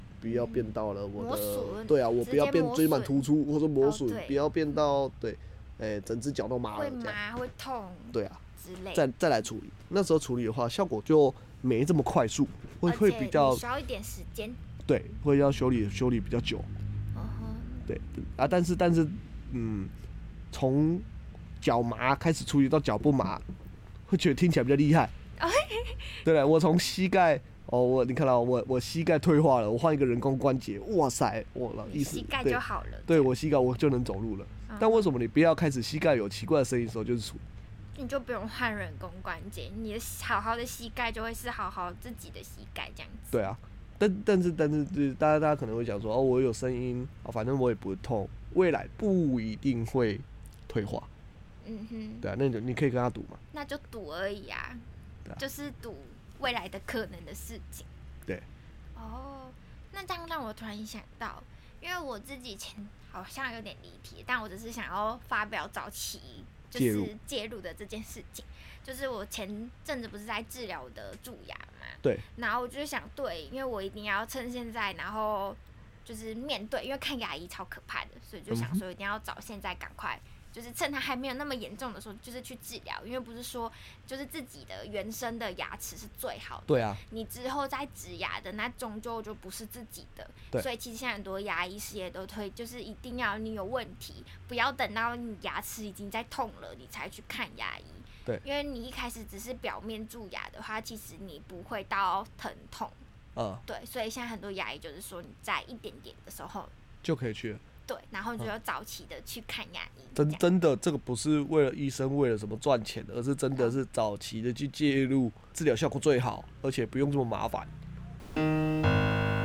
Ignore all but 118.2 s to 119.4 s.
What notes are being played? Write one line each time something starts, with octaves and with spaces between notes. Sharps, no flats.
D#3
G#1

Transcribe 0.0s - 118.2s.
不要变到了我的，对啊，我不要变椎满突出或者磨损，不要变到对，哎，整只脚都麻了这样。会麻会痛。对啊，之类。再再来处理，那时候处理的话，效果就没这么快速，会会比较少一点时间。对，会要修理修理比较久。Uh huh. 对啊，但是但是，嗯，从脚麻开始处理到脚不麻，会觉得听起来比较厉害。对了，我从膝盖哦，我你看到我我膝盖退化了，我换一个人工关节，哇塞，我了意思，膝盖就好了。对，对我膝盖我就能走路了。Uh huh. 但为什么你不要开始膝盖有奇怪的声音的时候就是处理？你就不用换人工关节，你的好好的膝盖就会是好好自己的膝盖这样子。对啊。但但是但是，就是大家大家可能会讲说，哦，我有声音，哦，反正我也不痛，未来不一定会退化。嗯哼。对啊，那就你可以跟他赌嘛。那就赌而已啊。对啊。就是赌未来的可能的事情。对。哦，那这样让我突然想到，因为我自己前好像有点离题，但我只是想要发表早期就是介入的这件事情。就是我前阵子不是在治疗我的蛀牙嘛，对，然后我就想，对，因为我一定要趁现在，然后就是面对，因为看牙医超可怕的，所以就想说一定要找现在赶快。就是趁它还没有那么严重的时候，就是去治疗，因为不是说就是自己的原生的牙齿是最好的。对啊。你之后再植牙的，那终究就不是自己的。对。所以其实现在很多牙医师也都推，就是一定要你有问题，不要等到你牙齿已经在痛了，你才去看牙医。对。因为你一开始只是表面蛀牙的话，其实你不会到疼痛。嗯。对，所以现在很多牙医就是说你在一点点的时候就可以去了。对，然后你就要早期的去看牙医。真真的，这个不是为了医生为了什么赚钱，而是真的是早期的去介入，治疗效果最好，而且不用这么麻烦。